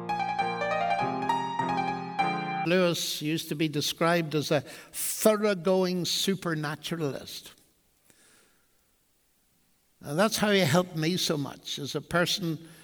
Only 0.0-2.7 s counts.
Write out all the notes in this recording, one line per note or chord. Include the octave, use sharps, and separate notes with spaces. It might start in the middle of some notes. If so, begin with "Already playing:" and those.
Already playing: A#2 F3 A#3
G#5
G5
G#5
A#2 F3 A#3 G5
D5
D#5
F5
G5
C3 F3 G#3 G#5
G#5
A#5
C3 F3 G#3 A#5
G#5
G5
G#5
D3 F3 G#3 G5